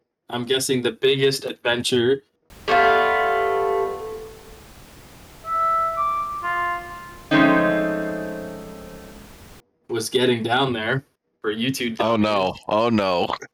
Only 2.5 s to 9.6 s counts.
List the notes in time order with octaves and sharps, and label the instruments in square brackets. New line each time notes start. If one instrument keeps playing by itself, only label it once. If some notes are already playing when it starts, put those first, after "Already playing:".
[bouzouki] G3 A3 B3 F4
[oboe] E5
D6
F4
[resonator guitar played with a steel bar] F3 G#3 A3 C4 C#4 D#4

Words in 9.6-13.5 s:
was getting down there for you two. Oh no! Oh no!